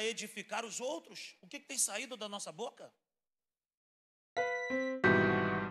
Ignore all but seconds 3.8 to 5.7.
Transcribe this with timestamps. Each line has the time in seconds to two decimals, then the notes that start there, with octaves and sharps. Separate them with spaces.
4.37 B4 F5 B6
4.70 C4
5.04 G#1 G#2 B2 E3 G3 F#4 G6 B6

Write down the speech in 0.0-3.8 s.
edificar os outros. O que, que tem saído da nossa boca?